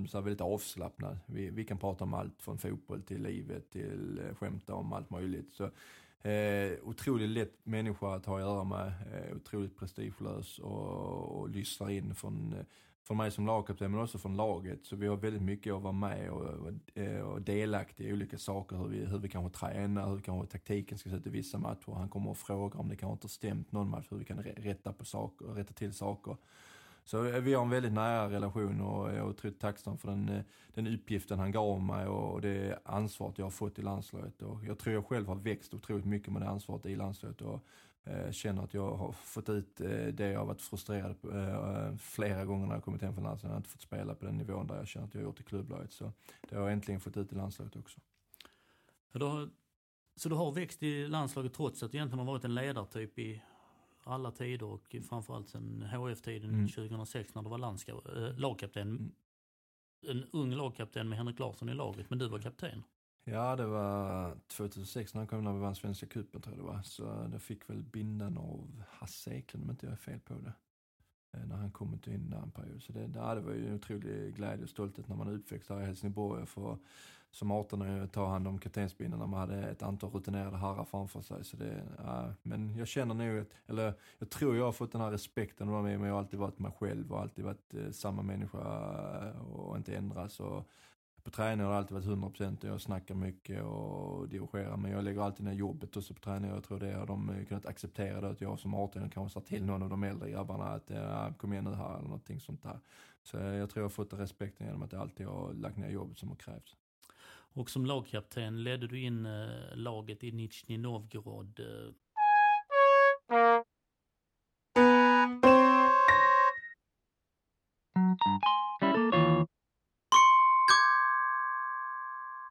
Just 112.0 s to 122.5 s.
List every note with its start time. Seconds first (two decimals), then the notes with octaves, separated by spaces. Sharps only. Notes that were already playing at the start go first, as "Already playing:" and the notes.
112.19 G#5
112.72 C#5
113.31 A#3
114.76 B3 B4 G#5 A#5
115.43 C4 C5 C#5 E7
116.08 A#6
117.96 F#3
118.21 G2 A#5
118.43 G#5 C6
118.82 G3 C#4 E4
118.94 A#3 A4
119.12 D#2 E3 F4 C#5
120.12 C6 C#6 C#7
120.68 D6 G6 G#6